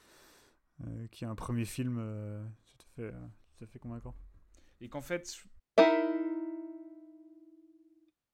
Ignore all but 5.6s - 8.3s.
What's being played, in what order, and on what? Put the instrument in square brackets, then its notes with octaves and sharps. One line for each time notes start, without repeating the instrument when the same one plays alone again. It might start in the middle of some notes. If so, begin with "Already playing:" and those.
[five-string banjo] D#4 E4 A#4 E5